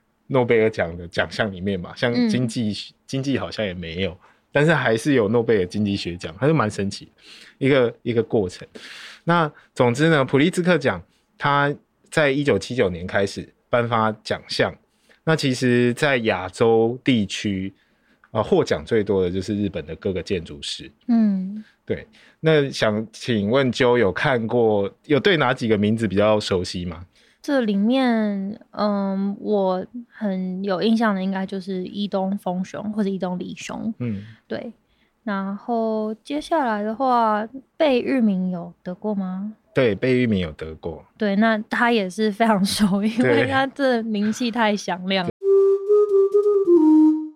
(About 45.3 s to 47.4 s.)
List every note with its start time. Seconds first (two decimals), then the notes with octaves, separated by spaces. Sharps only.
45.43 G4
45.88 G#4
46.10 G4
46.33 G#4
46.44 G#4
46.54 G4
46.66 F4
46.77 D#4